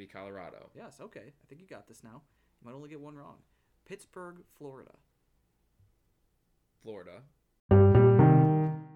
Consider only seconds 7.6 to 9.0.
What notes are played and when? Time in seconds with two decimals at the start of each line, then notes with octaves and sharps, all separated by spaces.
7.71 G2 G3
7.95 A#2 G3
8.19 C3 D#3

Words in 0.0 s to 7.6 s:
be Colorado. Yes. Okay. I think you got this now. You might only get one wrong. Pittsburgh, Florida. Florida.